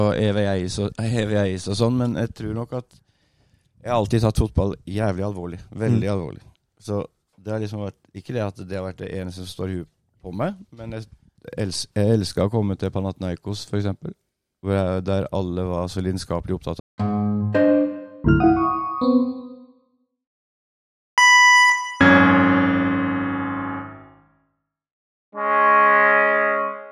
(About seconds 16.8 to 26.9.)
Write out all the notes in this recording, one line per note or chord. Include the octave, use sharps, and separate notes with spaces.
G#2
D4 C5 D#5
B1 F#2 D3 A3 E4 F6
E4 F5 F#5 D#6
C#6
B3 C4
B5
G#1 F#2 C#4 G#6
G#3 C#4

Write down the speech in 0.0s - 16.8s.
evig eis og, og sånn, men jeg tror nok at jeg har alltid tatt fotball jævlig alvorlig. Veldig alvorlig. Så det har liksom vært Ikke det at det har vært det eneste som står i huet på meg, men jeg, els, jeg elska å komme til Panathinaikos, f.eks. Der alle var så lidenskapelig opptatt